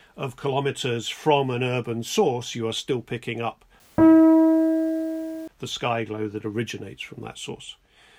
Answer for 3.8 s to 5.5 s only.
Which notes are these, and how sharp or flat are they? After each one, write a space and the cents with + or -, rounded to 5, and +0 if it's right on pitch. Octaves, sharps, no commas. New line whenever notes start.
E4 -45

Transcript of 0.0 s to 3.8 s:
of kilometers from an urban source, you are still picking up